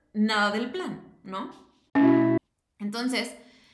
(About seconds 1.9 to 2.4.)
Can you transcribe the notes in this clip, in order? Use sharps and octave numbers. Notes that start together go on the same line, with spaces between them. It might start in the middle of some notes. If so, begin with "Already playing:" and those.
B2 A3 C#4 E4